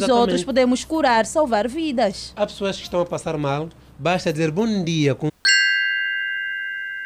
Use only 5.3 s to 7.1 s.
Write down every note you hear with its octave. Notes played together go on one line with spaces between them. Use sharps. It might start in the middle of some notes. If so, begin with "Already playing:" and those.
G6 G#6 B6 C7 F7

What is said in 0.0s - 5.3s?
Exatamente. outros, podemos curar, salvar vidas. Há pessoas que estão a passar mal. Basta dizer bom dia com